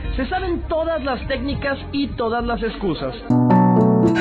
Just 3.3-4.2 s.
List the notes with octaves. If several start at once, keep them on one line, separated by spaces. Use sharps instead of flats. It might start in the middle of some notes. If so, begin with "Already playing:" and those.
Already playing: B2 D4
F#3 A5
A3
E4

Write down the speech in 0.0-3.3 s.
Se saben todas las técnicas y todas las excusas.